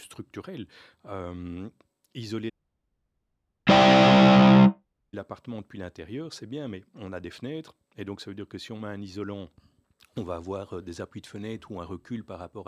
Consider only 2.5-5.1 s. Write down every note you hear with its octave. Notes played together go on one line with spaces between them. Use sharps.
G3 E4 C5 D5 E5 G5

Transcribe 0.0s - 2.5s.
structurel, isoler